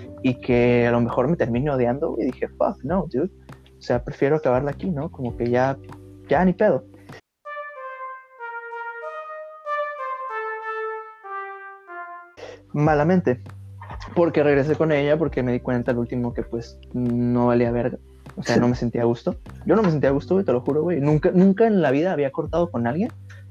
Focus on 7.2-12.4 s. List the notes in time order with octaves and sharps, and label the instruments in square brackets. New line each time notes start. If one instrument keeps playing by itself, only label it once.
[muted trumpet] D5
C5
A#4
A#4
D#5
D5
C5
A4
A4
G4
F4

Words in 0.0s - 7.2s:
y que a lo mejor me termine odiando, güey. Dije, fuck, no, dude. O sea, prefiero acabarla aquí, ¿no? Como que ya, ya ni pedo.